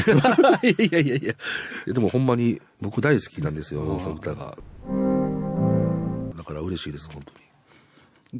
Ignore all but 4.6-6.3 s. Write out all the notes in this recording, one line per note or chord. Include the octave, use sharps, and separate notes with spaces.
D#3 G3 C4
A2 E3 G3 C4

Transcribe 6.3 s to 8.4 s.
だから嬉しいです、本当に。